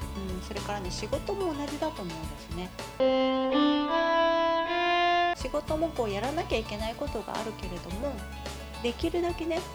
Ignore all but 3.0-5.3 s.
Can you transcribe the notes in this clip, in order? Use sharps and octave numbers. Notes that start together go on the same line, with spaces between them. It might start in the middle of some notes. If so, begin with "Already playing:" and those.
Already playing: C4
D4
E4
F4